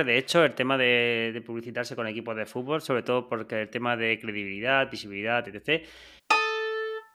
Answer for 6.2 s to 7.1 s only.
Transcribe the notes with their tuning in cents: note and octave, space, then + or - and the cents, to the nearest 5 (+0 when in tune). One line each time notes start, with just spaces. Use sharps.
A4 +0 D#6 +5